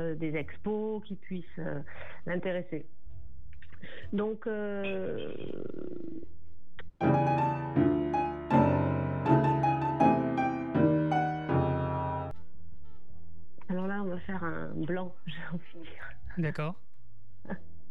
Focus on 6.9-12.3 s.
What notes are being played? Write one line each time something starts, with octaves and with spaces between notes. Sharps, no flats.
E2 C#3 E3 G3 G5
G#5
G#5
A5
D2 D3 F3
G#5
F#1 F#2 D3 G3 C4 A5
D2 C#3 E3 A3 A5
A5
G#5
A5
E2 C3 E3 A3 C4 G#5
G5
D#2 D#3 G3
F#5
F1 F2 C#3